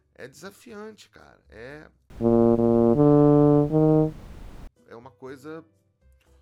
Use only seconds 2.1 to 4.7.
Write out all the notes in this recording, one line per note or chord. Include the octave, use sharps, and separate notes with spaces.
A#2
A#2
D3
D#3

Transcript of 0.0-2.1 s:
É desafiante, cara. É